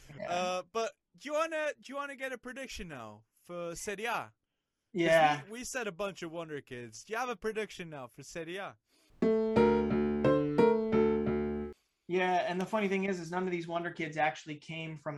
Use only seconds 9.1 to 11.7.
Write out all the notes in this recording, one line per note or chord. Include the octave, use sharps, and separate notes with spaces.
A3
D2 A#4
D2
D3 C5
A3 A#4
D2 A4
D2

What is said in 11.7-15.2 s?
Yeah, and the funny thing is, is none of these wonder kids actually came from